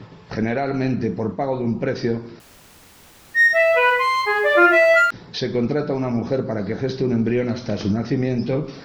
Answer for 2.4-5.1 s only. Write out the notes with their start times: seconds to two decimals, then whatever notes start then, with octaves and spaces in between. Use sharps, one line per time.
3.34 A#6
3.52 E5
3.75 B4
3.98 C6
4.25 G#4
4.43 D5
4.56 F4
4.70 E5
4.95 F6